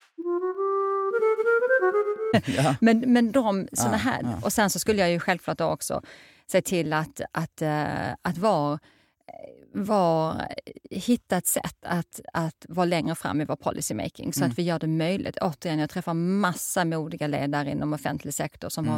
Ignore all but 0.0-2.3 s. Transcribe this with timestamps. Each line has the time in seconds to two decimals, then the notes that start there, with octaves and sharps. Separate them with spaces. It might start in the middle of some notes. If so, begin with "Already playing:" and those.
0.18 E4
0.23 F4
0.40 F#4
0.56 G4
1.12 A#4
1.20 A4
1.37 A4
1.44 A#4
1.60 B4
1.69 C5
1.81 F#4
1.93 G#4
2.05 G#4
2.17 A4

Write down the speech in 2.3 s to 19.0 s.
ja. men, men de såna här. Och sen så skulle jag ju självklart också se till att, att, eh, att vara var, hitta ett sätt att, att vara längre fram i vår policymaking så Mm. att vi gör det möjligt. Återigen, jag träffar massa modiga ledare inom offentlig sektor som Mm.